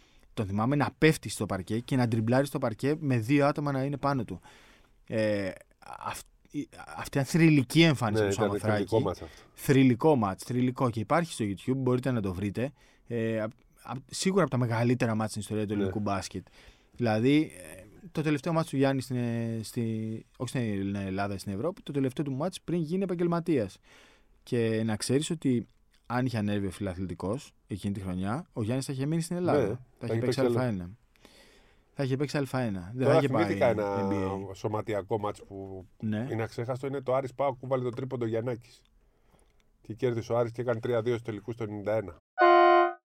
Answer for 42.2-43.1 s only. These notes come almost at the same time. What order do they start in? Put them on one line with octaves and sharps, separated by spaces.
F#5 D#5 F4